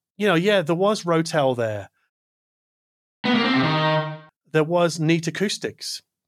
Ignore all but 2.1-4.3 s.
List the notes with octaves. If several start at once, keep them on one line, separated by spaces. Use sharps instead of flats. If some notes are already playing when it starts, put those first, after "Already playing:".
B3
A#3
C4
C3
D#3